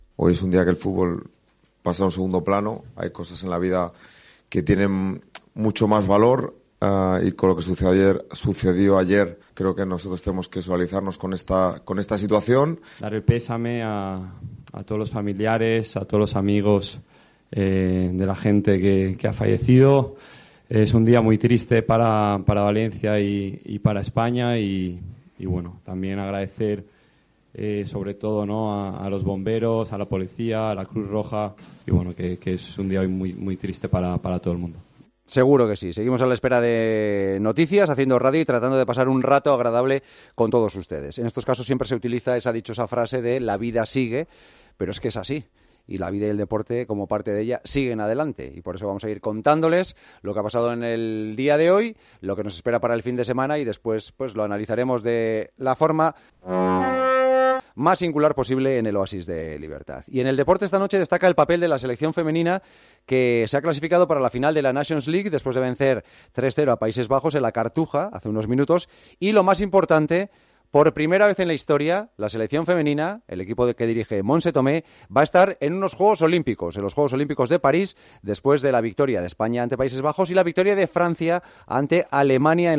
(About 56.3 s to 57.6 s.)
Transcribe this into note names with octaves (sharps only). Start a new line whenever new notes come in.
F#2
C4